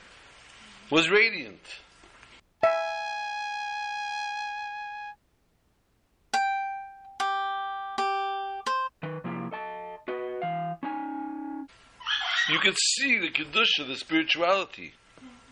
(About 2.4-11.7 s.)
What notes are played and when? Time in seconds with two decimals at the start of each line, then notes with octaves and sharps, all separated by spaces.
2.63 E5 G#5
6.33 G5
7.20 G4
7.98 G4
8.66 C5
9.03 D#3 B4
9.24 C3 F3 A#3 E4 G4
9.51 A4 D#5 A5
10.08 F#4 B4 D#5
10.42 E3 F5
10.83 C#4 D#4 G#5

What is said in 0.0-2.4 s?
was radiant.